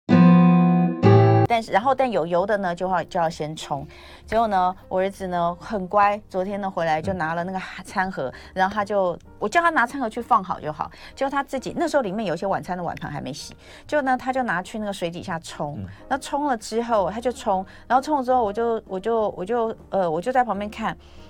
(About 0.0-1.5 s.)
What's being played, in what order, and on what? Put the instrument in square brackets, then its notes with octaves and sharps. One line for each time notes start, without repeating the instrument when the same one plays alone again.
[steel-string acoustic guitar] F3 B3 E4
A2 E3 A3 E4 G4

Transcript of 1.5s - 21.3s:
但是然后但有油的呢，就要就要先冲。结果呢，我儿子呢很乖，昨天呢回来就拿了那个餐盒，然后他就我叫他拿餐盒去放好就好。结果他自己那时候里面有一些晚餐的碗盘还没洗，就呢他就拿去那个水底下冲，那冲了之后他就冲。然后冲了之后，我就我就我就呃，我就在旁边看。